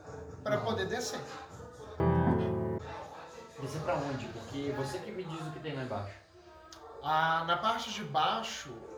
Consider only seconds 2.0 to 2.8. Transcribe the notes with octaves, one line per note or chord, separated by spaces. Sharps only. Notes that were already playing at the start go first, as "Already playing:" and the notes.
Already playing: F2 C3 E3 G3
A2 F#3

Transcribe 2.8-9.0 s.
Descer pra onde? Porque você que me diz o que tem lá embaixo. Ah, na parte de baixo,